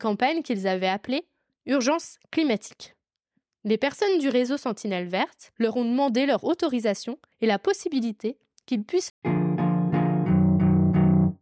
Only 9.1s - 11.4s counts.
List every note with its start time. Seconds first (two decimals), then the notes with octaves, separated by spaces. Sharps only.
9.25 D3 F3 A#3 F4 G#4
9.58 D3 F3 A#3 F4 G#4
9.92 D3 F3 A#3 F4 G#4
10.26 F#2 D#3 F#3
10.60 F#2 D#3 F#3
10.93 F#2 D#3 F#3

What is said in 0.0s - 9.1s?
campagne qu'ils avaient appelée Urgence climatique. Les personnes du réseau Sentinelle Verte leur ont demandé leur autorisation et la possibilité qu'ils puissent